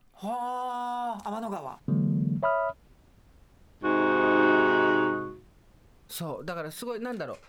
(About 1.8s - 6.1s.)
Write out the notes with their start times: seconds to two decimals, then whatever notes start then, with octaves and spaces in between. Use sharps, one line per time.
1.88 D3 E3 F#3 G#3 A#3
2.43 C#5 E5 B5 D#6 F6
3.83 G#2 C3 D#4 F#4